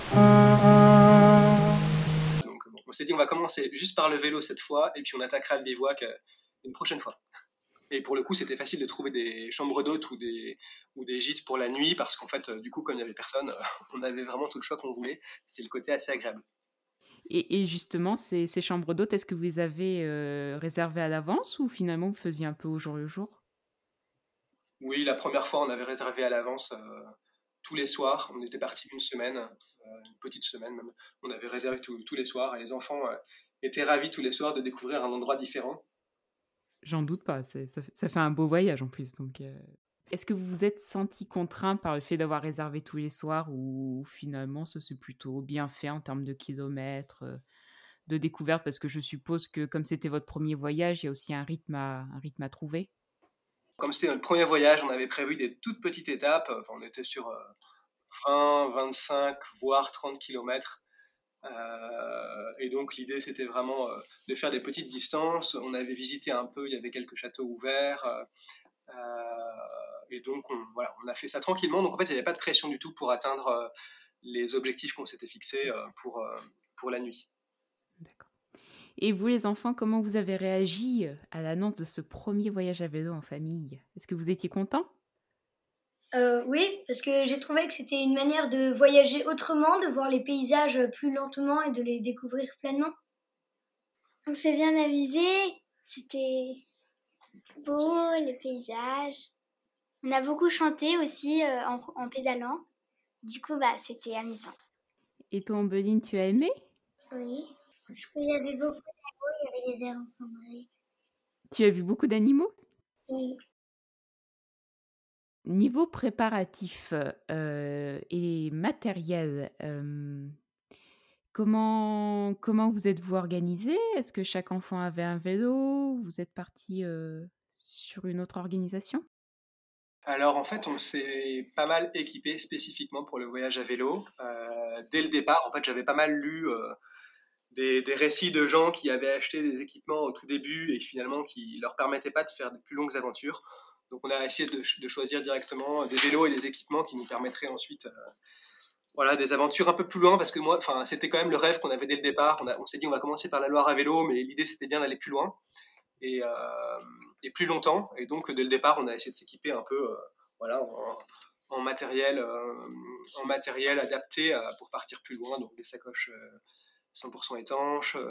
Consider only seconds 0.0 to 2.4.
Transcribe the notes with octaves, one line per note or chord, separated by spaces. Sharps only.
C3 G#3
C#3 G#3
D3
D#3
D#3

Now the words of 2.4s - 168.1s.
Donc on s'est dit on va commencer juste par le vélo cette fois et puis on attaquera le bivouac une prochaine fois. Et pour le coup, c'était facile de trouver des chambres d'hôtes ou des, ou des gîtes pour la nuit parce qu'en fait, du coup, comme il n'y avait personne, on avait vraiment tout le choix qu'on voulait. C'était le côté assez agréable. Et, et justement, ces, ces chambres d'hôtes, est-ce que vous les avez euh, réservées à l'avance ou finalement vous faisiez un peu au jour le jour? Oui, la première fois, on avait réservé à l'avance. Euh, tous les soirs. On était parti une semaine, euh, une petite semaine même. On avait réservé tous les soirs et les enfants euh, étaient ravis tous les soirs de découvrir un endroit différent. J'en doute pas, ça, ça, fait un beau voyage en plus. Donc, euh... Est-ce que vous vous êtes senti contraint par le fait d'avoir réservé tous les soirs ou finalement ça s'est plutôt bien fait en termes de kilomètres, de découverte Parce que je suppose que comme c'était votre premier voyage, il y a aussi un rythme à, un rythme à trouver. Comme c'était notre premier voyage, on avait prévu des toutes petites étapes. Enfin, on était sur 20, 25, voire 30 kilomètres. Euh, et donc l'idée c'était vraiment euh, de faire des petites distances. On avait visité un peu, il y avait quelques châteaux ouverts. Euh, et donc on, voilà, on a fait ça tranquillement. Donc en fait il n'y avait pas de pression du tout pour atteindre les objectifs qu'on s'était fixés pour, pour la nuit. D'accord. Et vous, les enfants, comment vous avez réagi à l'annonce de ce premier voyage à vélo en famille? Est-ce que vous étiez contents? Euh, Oui, parce que j'ai trouvé que c'était une manière de voyager autrement, de voir les paysages plus lentement et de les découvrir pleinement. On s'est bien amusé, c'était beau, les paysages. On a beaucoup chanté aussi euh, en, en, pédalant. Du coup, bah, c'était amusant. Et toi, Ambeline, tu as aimé? Oui. Parce qu'il y avait beaucoup d'animaux, il y avait des encendrés. Tu as vu beaucoup d'animaux? Oui. Niveau préparatif euh, et matériel, euh, comment, comment vous êtes-vous organisé? Est-ce que chaque enfant avait un vélo? Vous êtes parti euh, sur une autre organisation? Alors en fait, on s'est pas mal équipé spécifiquement pour le voyage à vélo. dès le départ, en fait, j'avais pas mal lu des, des, récits de gens qui avaient acheté des équipements au tout début et finalement qui leur permettaient pas de faire de plus longues aventures. Donc on a essayé de, choisir directement des vélos et des équipements qui nous permettraient ensuite euh, voilà des aventures un peu plus loin parce que c'était quand même le rêve qu'on avait dès le départ. On, s'est dit on va commencer par la Loire à vélo mais l'idée c'était bien d'aller plus loin et, euh, plus longtemps et donc dès le départ on a essayé de s'équiper un peu euh, voilà en, matériel adapté pour partir plus loin donc des sacoches 100% étanches,